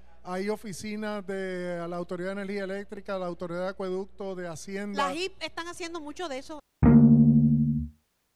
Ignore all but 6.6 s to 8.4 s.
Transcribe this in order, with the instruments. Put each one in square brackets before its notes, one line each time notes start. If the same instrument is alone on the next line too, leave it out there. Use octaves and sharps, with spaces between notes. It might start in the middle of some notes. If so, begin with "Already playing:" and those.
[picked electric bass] D2 A#3